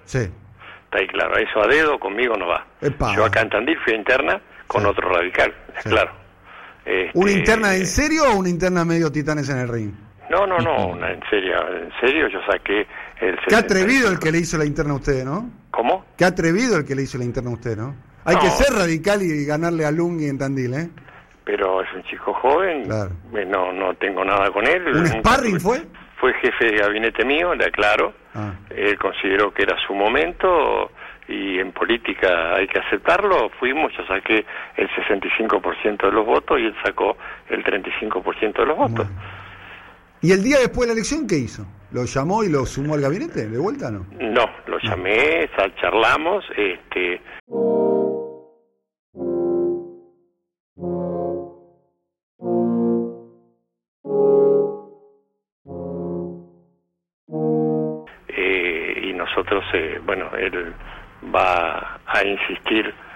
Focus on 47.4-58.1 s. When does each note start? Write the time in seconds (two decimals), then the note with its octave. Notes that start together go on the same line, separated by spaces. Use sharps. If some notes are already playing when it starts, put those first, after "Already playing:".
47.51 C3 G3 A#3 D#4 A#4
49.15 F2 C#3 G3 C4 F4
50.77 F2 C#3 F3
52.41 A#2 F3 A#3
54.05 D#3 G3 C#4 G#4
55.67 F2 C#3 F3
57.31 D#3 A#3 D#4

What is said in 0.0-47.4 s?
Sí. Está ahí claro. Eso a dedo conmigo no va. Yo a Cantandil fui a interna con otro radical, claro. ¿Una este, interna en serio o una interna medio titanes en el ring? No, no, no, una en serio, en serio yo saqué el... Qué atrevido el que le hizo la interna a usted, ¿no? ¿Cómo? Qué atrevido el que le hizo la interna a usted, ¿no? Hay que ser radical y ganarle a Lung y en Tandil, ¿eh? Pero es un chico joven, claro. Eh, no, no tengo nada con él. ¿Un sparring fue? Fue jefe de gabinete mío, le aclaro. Ah. Él consideró que era su momento y en política hay que aceptarlo, fuimos, yo saqué el 65% de los votos y él sacó el 35% de los votos. ¿Y el día después de la elección qué hizo? ¿Lo llamó y lo sumó al gabinete? ¿De vuelta no? No, lo llamé, charlamos este,